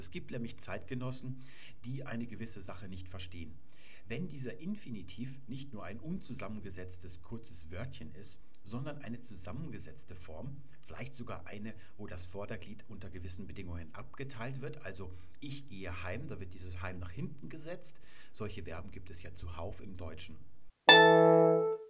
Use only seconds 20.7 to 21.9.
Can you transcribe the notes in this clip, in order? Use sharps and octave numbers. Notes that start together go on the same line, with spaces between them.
E3 A4 A5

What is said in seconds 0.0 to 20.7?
Es gibt nämlich Zeitgenossen, die eine gewisse Sache nicht verstehen. Wenn dieser Infinitiv nicht nur ein unzusammengesetztes kurzes Wörtchen ist, sondern eine zusammengesetzte Form, vielleicht sogar eine, wo das Vorderglied unter gewissen Bedingungen abgeteilt wird. Also ich gehe heim, da wird dieses Heim nach hinten gesetzt. Solche Verben gibt es ja zuhauf im Deutschen.